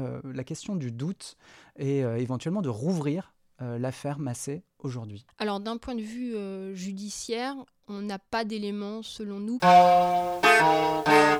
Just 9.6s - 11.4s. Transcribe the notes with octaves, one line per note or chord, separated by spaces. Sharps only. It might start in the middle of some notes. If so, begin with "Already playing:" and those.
F3
A3 F4 G#4
D#3
D3 G#3 A4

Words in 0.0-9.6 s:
la question du doute et éventuellement de rouvrir l'affaire Massé aujourd'hui? Alors d'un point de vue judiciaire, on n'a pas d'éléments selon nous